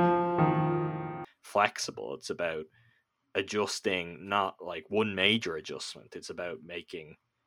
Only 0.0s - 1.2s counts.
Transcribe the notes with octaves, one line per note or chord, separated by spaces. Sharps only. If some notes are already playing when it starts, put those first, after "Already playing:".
Already playing: F3
D#3